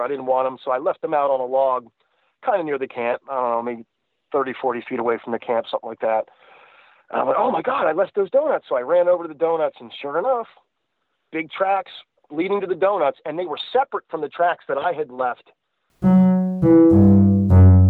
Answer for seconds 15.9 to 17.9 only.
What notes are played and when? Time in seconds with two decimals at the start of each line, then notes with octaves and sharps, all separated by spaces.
16.03 F#3
16.62 E3
16.90 G2
17.50 F#2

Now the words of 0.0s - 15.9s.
I didn't want them, so I left them out on a log, kind of near the camp. I don't know, maybe 30, 40 feet away from the camp, something like that. And I'm like, oh my God, I left those donuts. So I ran over to the donuts, and sure enough, big tracks leading to the donuts, and they were separate from the tracks that I had left